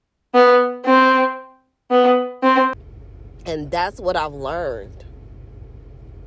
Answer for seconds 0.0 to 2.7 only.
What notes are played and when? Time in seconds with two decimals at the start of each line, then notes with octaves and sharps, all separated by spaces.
0.34 B3
0.86 C4
1.91 B3
2.43 C4